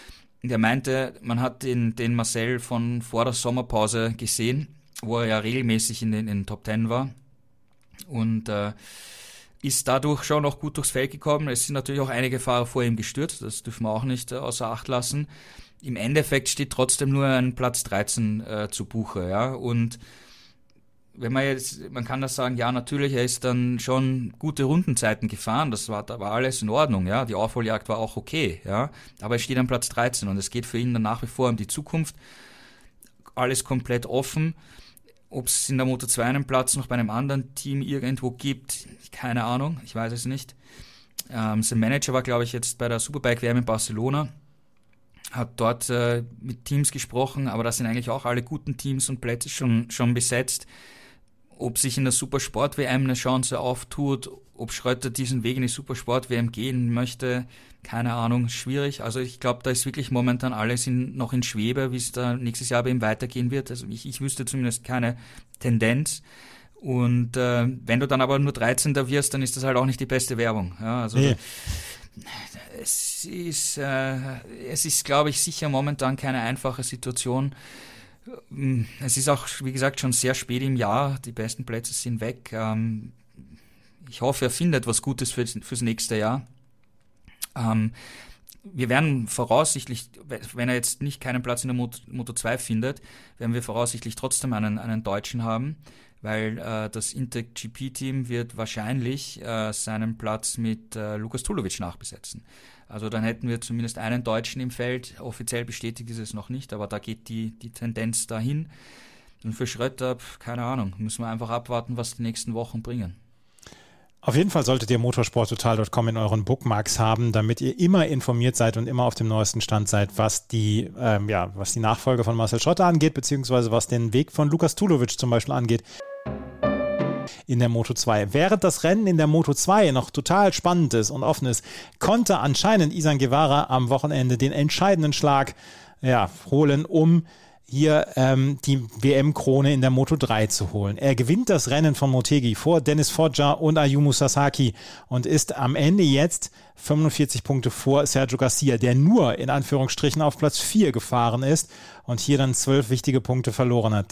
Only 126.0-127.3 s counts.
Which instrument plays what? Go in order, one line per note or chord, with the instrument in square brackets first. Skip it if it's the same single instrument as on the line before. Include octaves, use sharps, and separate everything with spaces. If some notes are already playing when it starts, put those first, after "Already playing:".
Already playing: [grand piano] C#5
[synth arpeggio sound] C#2 B2 G#3 C4
[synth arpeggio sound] C#2 B2 G#3 C4 [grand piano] D5
[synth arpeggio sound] C#3 F#3 A3 C4 E4